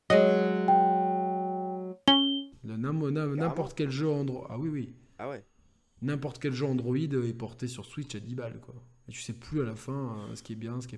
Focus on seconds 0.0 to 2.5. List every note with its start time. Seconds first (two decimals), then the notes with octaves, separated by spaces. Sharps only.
0.10 F#3 G#3 D#5
0.68 G5
2.08 C#4 G7